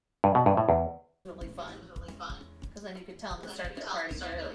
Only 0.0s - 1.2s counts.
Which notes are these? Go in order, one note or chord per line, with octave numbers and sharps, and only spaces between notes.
G2
B2
G2
A2
E2